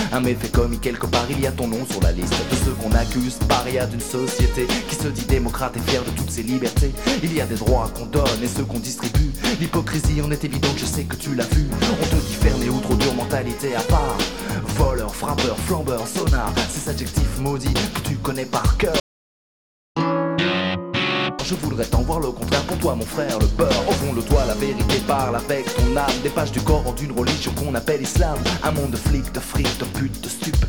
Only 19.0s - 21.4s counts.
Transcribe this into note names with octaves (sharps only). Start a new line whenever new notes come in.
E3 C#4 D4
F#2 F3 D#5 B5
C#2 F#3 D4 F#4